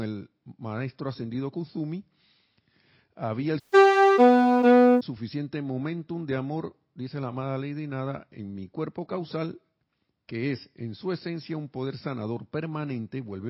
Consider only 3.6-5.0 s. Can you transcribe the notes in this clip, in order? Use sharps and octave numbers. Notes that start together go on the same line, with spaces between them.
G4
B3
B3